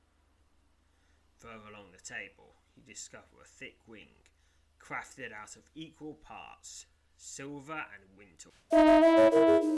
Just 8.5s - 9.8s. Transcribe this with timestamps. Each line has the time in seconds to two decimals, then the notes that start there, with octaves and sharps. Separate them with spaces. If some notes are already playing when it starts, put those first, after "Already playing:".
8.72 D#4 E5
8.87 E5
9.02 E4 E5
9.17 C#5
9.32 E4 A#4
9.47 G#4
9.62 D#4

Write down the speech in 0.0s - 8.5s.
Further along the table, you discover a thick wing crafted out of equal parts silver and winter